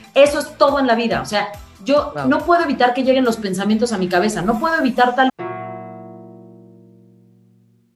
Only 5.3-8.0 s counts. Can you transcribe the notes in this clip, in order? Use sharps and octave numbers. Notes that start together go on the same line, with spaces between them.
A#2 F#3 E4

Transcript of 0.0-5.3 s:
Eso es todo en la vida. O sea, yo no puedo evitar que lleguen los pensamientos a mi cabeza, no puedo evitar tal